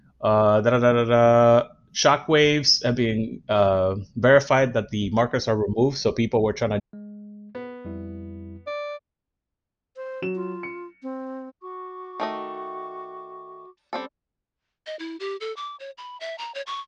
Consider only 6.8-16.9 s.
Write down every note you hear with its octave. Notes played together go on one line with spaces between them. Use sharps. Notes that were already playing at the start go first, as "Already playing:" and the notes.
G#3
B3
F2 G3 E4
D5
C5
F#3 E7
F4
C#7
C4
F#4 C#6 D6
D#3 A3 D#5
G3 C4 C#4 A4 D5 C6
D#5
E4
G4
A4
D6
C#5
B5
E5
A#5
C#5
C#6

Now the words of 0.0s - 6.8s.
Uh, da da da da. Shockwaves have been uh, verified that the markers are removed, so people were trying to